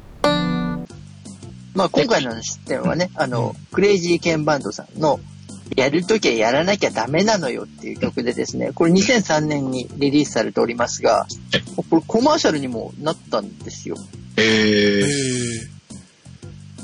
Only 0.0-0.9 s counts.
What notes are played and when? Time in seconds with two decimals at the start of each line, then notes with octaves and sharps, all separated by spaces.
0.24 D3 F3 B3 D4